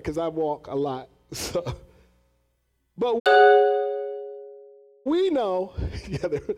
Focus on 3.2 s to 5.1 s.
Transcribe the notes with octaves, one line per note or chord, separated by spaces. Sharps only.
G#4 C#5 F#5 F#6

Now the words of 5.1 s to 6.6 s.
we know, yeah,